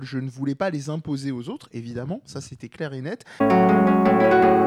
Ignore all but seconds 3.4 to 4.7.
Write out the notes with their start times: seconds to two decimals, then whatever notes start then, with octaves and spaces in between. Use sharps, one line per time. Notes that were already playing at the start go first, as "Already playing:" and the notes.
Already playing: A2 C#4
3.50 F#3
3.69 G#3
3.87 C#4
4.05 A2
4.20 C#4 E4
4.31 F#4
4.42 A2 G#4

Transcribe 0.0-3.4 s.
Je ne voulais pas les imposer aux autres, évidemment, ça c'était clair et net.